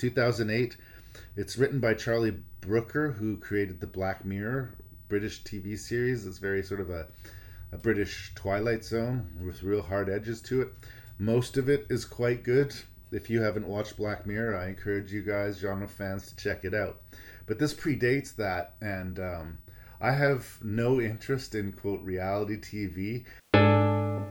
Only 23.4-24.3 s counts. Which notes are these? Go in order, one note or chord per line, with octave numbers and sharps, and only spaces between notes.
G#2 D4 A4 G#5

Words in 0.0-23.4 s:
2008. It's written by Charlie Brooker, who created the Black Mirror British TV series. It's very sort of a, a British Twilight Zone with real hard edges to it. Most of it is quite good. If you haven't watched Black Mirror, I encourage you guys, genre fans, to check it out. But this predates that, and um, I have no interest in quote reality TV,